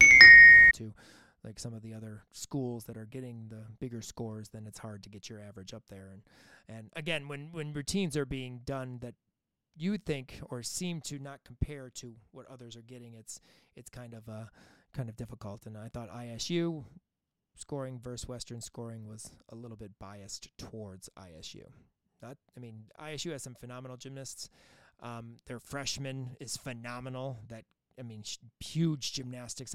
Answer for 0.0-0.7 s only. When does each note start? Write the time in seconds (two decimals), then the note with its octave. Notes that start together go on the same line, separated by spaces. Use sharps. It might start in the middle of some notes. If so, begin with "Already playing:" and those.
0.01 C#7
0.11 C7
0.21 A#6